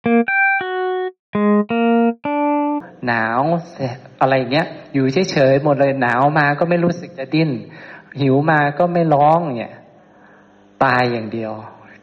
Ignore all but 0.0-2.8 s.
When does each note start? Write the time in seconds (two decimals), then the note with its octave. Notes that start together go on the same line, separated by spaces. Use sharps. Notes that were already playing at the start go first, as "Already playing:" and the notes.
0.06 A#3
0.28 G5
0.61 F#4
1.35 G#3
1.70 A#3
2.25 D4